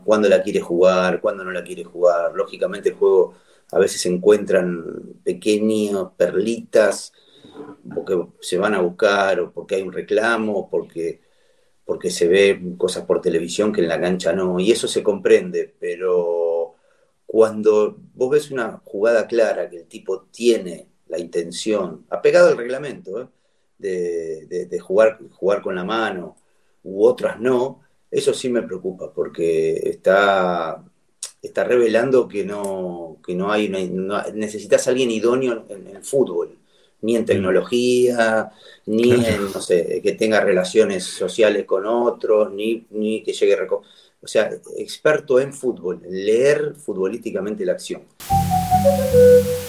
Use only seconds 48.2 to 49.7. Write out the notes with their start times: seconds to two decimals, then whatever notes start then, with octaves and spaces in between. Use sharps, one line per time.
48.30 G#1 F#2 C#3 F3 G5
48.51 F#5
48.70 F#2 D#3 G3 F#5
48.84 C#5
48.98 C5
49.11 F#2 D#3 G3 B4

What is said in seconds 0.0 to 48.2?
¿Cuándo la quiere jugar? ¿Cuándo no la quiere jugar? Lógicamente el juego a veces se encuentran pequeños perlitas porque se van a buscar o porque hay un reclamo o porque porque se ve cosas por televisión que en la cancha no, y eso se comprende, pero cuando vos ves una jugada clara que el tipo tiene la intención, apegado al reglamento, ¿eh? de, jugar, jugar con la mano, u otras no, eso sí me preocupa, porque está, está revelando que no, que no hay, necesitas a alguien idóneo en el fútbol ni en tecnología, ni en, no sé, que tenga relaciones sociales con otros, ni, ni que llegue... O sea, experto en fútbol, leer futbolísticamente la acción.